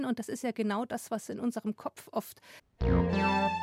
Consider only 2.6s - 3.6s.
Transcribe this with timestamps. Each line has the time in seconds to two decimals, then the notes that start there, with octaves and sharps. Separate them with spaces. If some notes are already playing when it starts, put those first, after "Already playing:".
2.81 B1 F2 A#3
3.13 G3 A5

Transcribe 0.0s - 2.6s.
Und das ist ja genau das, was in unserem Kopf oft